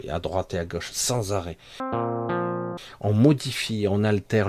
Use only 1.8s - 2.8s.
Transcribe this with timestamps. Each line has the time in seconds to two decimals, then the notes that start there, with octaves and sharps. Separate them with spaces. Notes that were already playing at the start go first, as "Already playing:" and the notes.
Already playing: C4
1.93 A#2
2.29 F3